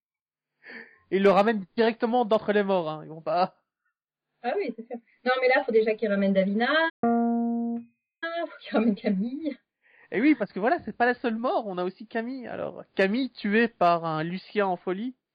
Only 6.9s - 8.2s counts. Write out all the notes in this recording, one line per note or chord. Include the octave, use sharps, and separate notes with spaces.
A#3